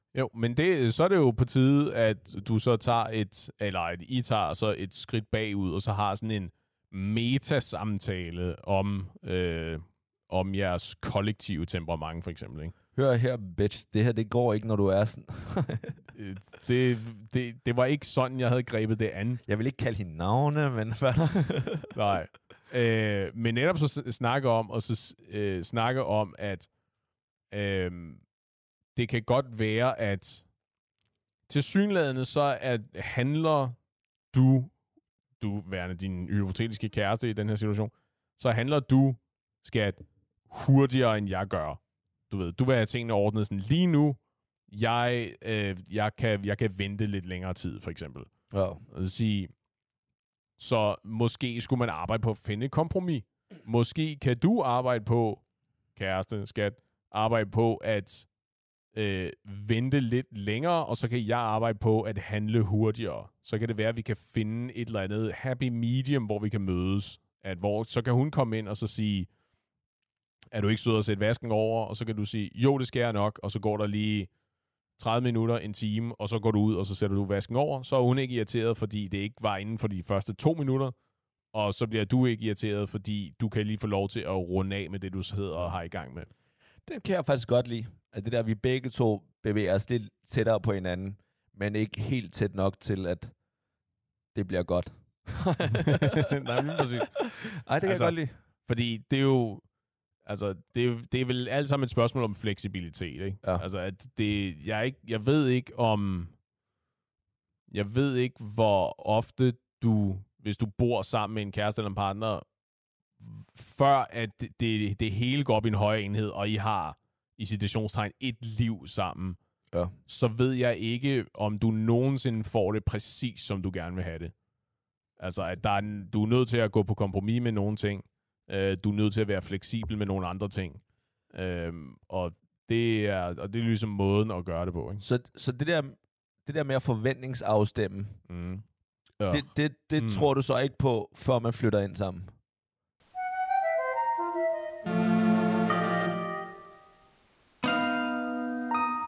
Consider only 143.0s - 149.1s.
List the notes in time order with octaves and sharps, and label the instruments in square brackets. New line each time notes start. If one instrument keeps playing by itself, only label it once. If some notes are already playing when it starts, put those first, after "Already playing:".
[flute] F#5
F#5
G5
E5
C5
A#5
F4
E5
D#5
[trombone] A2 [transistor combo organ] F3 [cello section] A3
[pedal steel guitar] G4 D5 D#5
[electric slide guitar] B3 D#4 F5
[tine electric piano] A#5 D#6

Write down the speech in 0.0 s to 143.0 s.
Jo, men det, så er det jo på tide, at du så tager et, eller at I tager så et skridt bagud, og så har sådan en metasamtale om, øh, om jeres kollektive temperament, for eksempel. Ikke? Hør her, bitch, det her, det går ikke, når du er sådan. Øh, det, det, det var ikke sådan, jeg havde grebet det an. Jeg vil ikke kalde hende navne, men... Nej. Øh, men netop så snakke om, og så øh, snakke om, at øh, det kan godt være, at til synlædende så at handler du, du værende din hypotetiske kæreste i den her situation, så handler du, skat, hurtigere, end jeg gør. Du ved, du vil have tingene ordnet sådan lige nu. Jeg, øh, jeg, kan, jeg kan vente lidt længere tid, for eksempel. Ja. Og sige, så måske skulle man arbejde på at finde et kompromis. Måske kan du arbejde på, kæreste, skat, arbejde på at øh, vente lidt længere, og så kan jeg arbejde på at handle hurtigere. Så kan det være, at vi kan finde et eller andet happy medium, hvor vi kan mødes. At hvor, så kan hun komme ind og så sige, er du ikke sød at sætte vasken over? Og så kan du sige, jo, det skal jeg nok, og så går der lige 30 minutter, en time, og så går du ud, og så sætter du vasken over. Så er hun ikke irriteret, fordi det ikke var inden for de første to minutter, og så bliver du ikke irriteret, fordi du kan lige få lov til at runde af med det, du sidder og har i gang med. Den kan jeg faktisk godt lide. At det der, vi begge to bevæger os lidt tættere på hinanden, men ikke helt tæt nok til, at det bliver godt. Nej, men præcis. Ej, det kan altså, jeg godt lide. Fordi det er jo, Altså, det, er, det er vel alt sammen et spørgsmål om fleksibilitet, ikke? Ja. Altså, at det, jeg, ikke, jeg ved ikke om... Jeg ved ikke, hvor ofte du, hvis du bor sammen med en kæreste eller en partner, før at det, det, hele går op i en højere enhed, og I har i situationstegn et liv sammen, ja. så ved jeg ikke, om du nogensinde får det præcis, som du gerne vil have det. Altså, at der er, du er nødt til at gå på kompromis med nogle ting, Øh, du er nødt til at være fleksibel med nogle andre ting. Øh, og, det er, og det er ligesom måden at gøre det på. Ikke? Så, så det, der, det der med at forventningsafstemme, mm. ja. det, det, det mm. tror du så ikke på, før man flytter ind sammen?